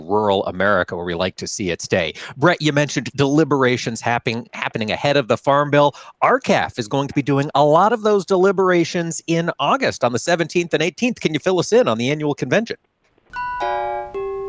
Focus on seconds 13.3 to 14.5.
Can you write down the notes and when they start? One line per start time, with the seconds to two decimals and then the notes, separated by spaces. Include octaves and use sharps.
13.33 B5 F#6
13.60 F#4 D5 F5 G#5
14.14 G4